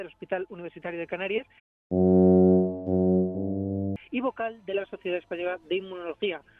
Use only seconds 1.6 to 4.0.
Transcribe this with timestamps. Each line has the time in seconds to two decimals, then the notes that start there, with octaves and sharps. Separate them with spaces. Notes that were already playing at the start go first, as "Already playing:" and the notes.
1.92 F#2
2.87 F#2
3.35 G2